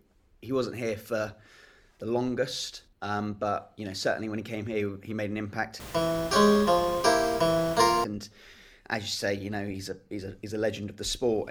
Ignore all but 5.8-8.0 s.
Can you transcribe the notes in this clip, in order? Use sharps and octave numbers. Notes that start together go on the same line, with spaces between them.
E3
G#3 C#4 G4
F3
A#3 E4 G4
E3
A#3 F4 A#4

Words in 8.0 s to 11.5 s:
And as you say, you know he's a he's a he's a legend of the sport,